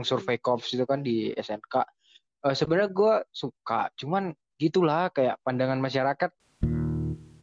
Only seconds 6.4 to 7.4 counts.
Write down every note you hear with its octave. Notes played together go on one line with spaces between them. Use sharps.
D#2 A#2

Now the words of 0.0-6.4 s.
survei corps itu kan di SNK uh, eh, sebenarnya gue suka cuman gitulah kayak pandangan masyarakat